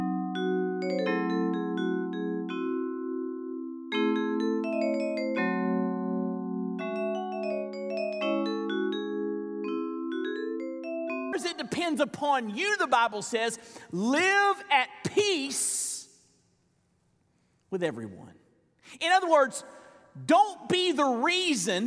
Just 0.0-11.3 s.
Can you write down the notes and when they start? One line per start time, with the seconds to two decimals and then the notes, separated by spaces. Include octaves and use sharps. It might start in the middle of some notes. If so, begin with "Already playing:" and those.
Already playing: F#3 C4 D#4
0.35 F#4
0.82 C#5
0.90 C5
0.99 A4
1.06 F#3 A3 C4 E4 G#4
1.30 A4
1.54 G#4
1.77 F#4
2.13 G#4
2.49 C4 E4 F#4
3.92 A3 C4 E4 G#4
4.16 G#4
4.40 A4
4.64 E5
4.73 D#5
4.81 C#5
4.94 C#5
5.00 D#5
5.17 C5
5.35 F#3 A3 C4 F#4 C#5
6.79 G#3 C#4 F#4 E5
6.96 E5
7.15 F#5
7.32 E5
7.43 D#5
7.50 C#5
7.73 C#5
7.90 E5
7.97 D#5
8.13 D#5
8.21 G#3 C#4 E4 C#5
8.46 A4
8.70 F#4
8.92 G#4
9.64 C4 E4
10.12 F#4
10.25 G#4
10.36 A4
10.60 C5
10.84 E5
11.08 C4 F#4